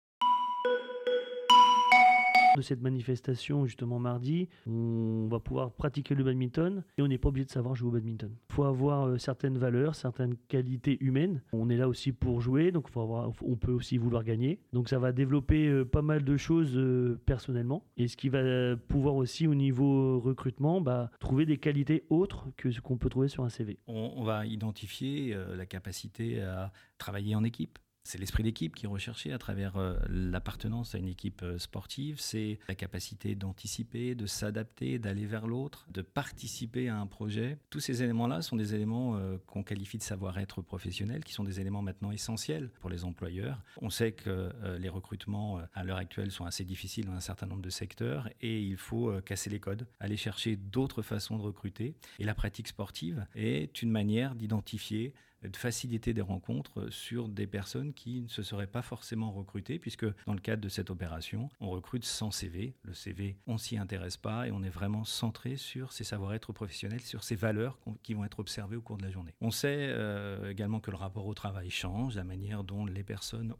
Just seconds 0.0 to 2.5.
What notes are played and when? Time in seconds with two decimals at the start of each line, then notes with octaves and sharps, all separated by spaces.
0.21 B5
0.65 B4
1.07 B4
1.50 B5
1.92 F#5
2.35 F#5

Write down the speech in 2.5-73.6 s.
de cette manifestation justement mardi, on va pouvoir pratiquer le badminton et on n'est pas obligé de savoir jouer au badminton. Il faut avoir euh, certaines valeurs, certaines qualités humaines. On est là aussi pour jouer, donc faut avoir, on peut aussi vouloir gagner. Donc ça va développer euh, pas mal de choses euh, personnellement et ce qui va pouvoir aussi au niveau recrutement bah, trouver des qualités autres que ce qu'on peut trouver sur un CV. On, on va identifier la capacité à travailler en équipe c'est l'esprit d'équipe qui est recherché à travers euh, l'appartenance à une équipe euh, sportive, c'est la capacité d'anticiper, de s'adapter, d'aller vers l'autre, de participer à un projet. Tous ces éléments-là sont des éléments euh, qu'on qualifie de savoir-être professionnel, qui sont des éléments maintenant essentiels pour les employeurs. On sait que les recrutements à l'heure actuelle sont assez difficiles dans un certain nombre de secteurs et il faut casser les codes, aller chercher d'autres façons de recruter. Et la pratique sportive est une manière d'identifier de faciliter des rencontres sur des personnes qui ne se seraient pas forcément recrutées, puisque dans le cadre de cette opération, on recrute sans CV. Le CV, on s'y intéresse pas et on est vraiment centré sur ses savoir-être professionnels, sur ses valeurs qui vont être observées au cours de la journée. On sait euh, également que le rapport au travail change, la manière dont les personnes